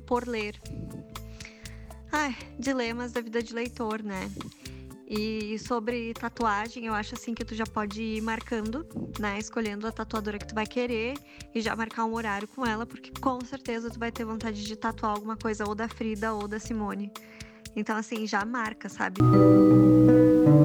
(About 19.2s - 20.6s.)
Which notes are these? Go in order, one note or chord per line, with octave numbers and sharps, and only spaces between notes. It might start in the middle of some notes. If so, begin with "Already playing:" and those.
Already playing: B2 D#4
G3 B4
B1
B3
D3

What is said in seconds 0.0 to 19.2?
por ler. Ai, dilemas da vida de leitor, né? E sobre tatuagem, eu acho assim que tu já pode ir marcando, né? Escolhendo a tatuadora que tu vai querer e já marcar um horário com ela, porque com certeza tu vai ter vontade de tatuar alguma coisa ou da Frida ou da Simone. Então, assim, já marca, sabe?